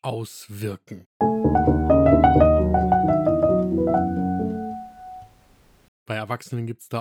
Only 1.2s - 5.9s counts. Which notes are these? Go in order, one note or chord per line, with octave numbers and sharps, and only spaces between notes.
A3 G#5
D#2
F#5
D#2
C#3 D#5
E5
D#2
F#5
D#2 D#5
F#3
F#5
F#3
F#5
D#3
E5
E2 D#5
D#5
F#3
E2
B4
E5
F#2 F#5
F#2
A3